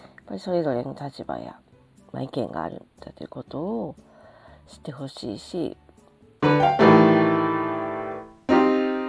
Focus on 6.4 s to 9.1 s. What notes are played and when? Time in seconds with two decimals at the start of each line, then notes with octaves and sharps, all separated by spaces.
6.42 D3 B4
6.60 F5 G5
6.79 A2 D#3 E3 G3 A3
8.49 C4 D#4 F4 G4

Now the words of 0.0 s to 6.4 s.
ぱりそれぞれの立場や、まあ、意見があるんだということを知ってほしいし、